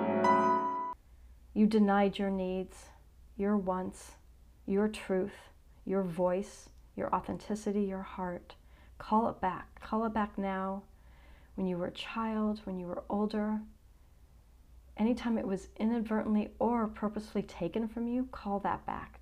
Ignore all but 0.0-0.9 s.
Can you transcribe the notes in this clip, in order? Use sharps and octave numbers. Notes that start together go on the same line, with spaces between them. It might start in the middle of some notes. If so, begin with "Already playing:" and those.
Already playing: G#2 F#3 A3 C#4
B5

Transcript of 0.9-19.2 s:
You denied your needs your wants, your truth, your voice, your authenticity, your heart. Call it back. Call it back now. When you were a child, when you were older, anytime it was inadvertently or purposefully taken from you, call that back.